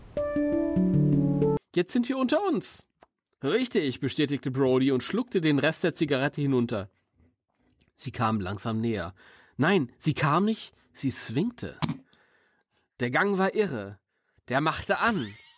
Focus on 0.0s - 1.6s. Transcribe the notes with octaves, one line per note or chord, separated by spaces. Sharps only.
D5
D4
E4
F#3
D3
C#4
A4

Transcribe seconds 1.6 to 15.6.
Jetzt sind wir unter uns. Richtig, bestätigte Brody und schluckte den Rest der Zigarette hinunter. Sie kam langsam näher. Nein, sie kam nicht, sie swingte. Der Gang war irre. Der machte an.